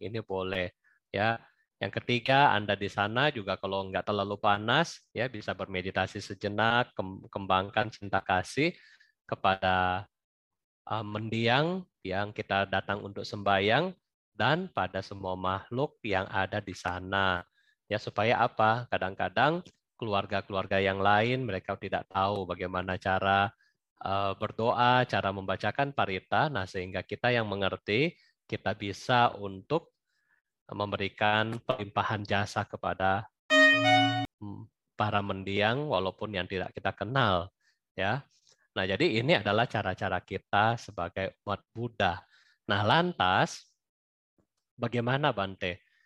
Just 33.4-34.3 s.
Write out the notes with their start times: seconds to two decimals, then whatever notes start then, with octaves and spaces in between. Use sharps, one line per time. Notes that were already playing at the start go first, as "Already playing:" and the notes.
33.50 C#4 D#5
33.73 A#2
33.84 F#5
33.96 C#4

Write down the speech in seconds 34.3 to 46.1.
hmm, para mendiang walaupun yang tidak kita kenal ya. Nah, jadi ini adalah cara-cara kita sebagai umat Buddha. Nah, lantas bagaimana Bante